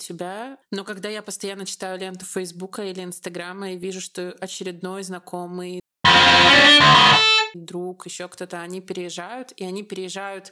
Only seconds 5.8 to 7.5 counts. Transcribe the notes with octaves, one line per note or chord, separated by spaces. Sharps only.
F2 F3
C#4 D4
D4
D2
C#2 D#3
A4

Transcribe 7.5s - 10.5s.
друг, еще кто-то, они переезжают, и они переезжают...